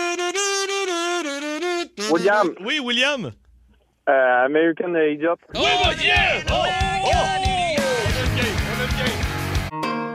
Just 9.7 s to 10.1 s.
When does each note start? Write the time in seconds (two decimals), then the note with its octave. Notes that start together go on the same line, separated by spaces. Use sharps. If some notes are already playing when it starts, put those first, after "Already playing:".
Already playing: D#3
9.83 A#3 C5